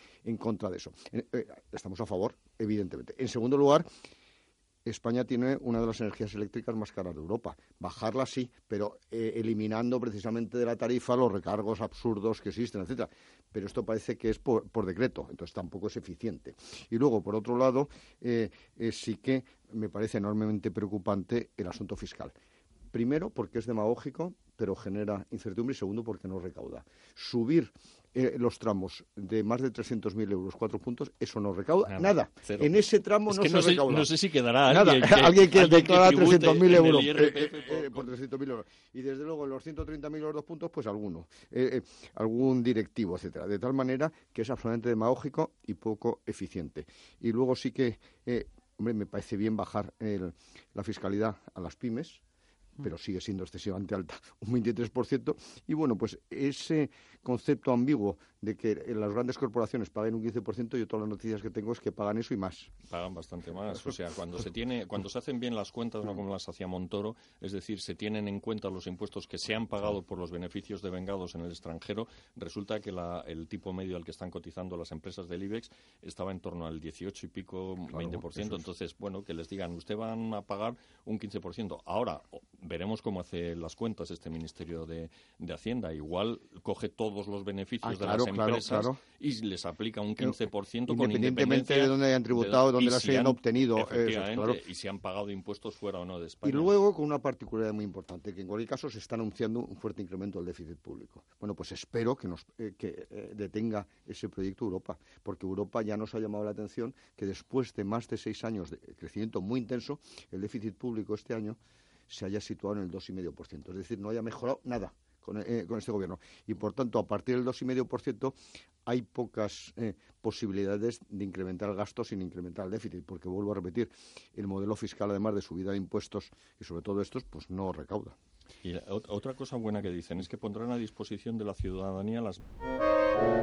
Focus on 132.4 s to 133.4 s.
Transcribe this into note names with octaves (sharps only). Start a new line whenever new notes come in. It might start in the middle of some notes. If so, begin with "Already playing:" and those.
C3 A#4
D#4 C5 C#5 D#5
A#2 C#3 A3 F#4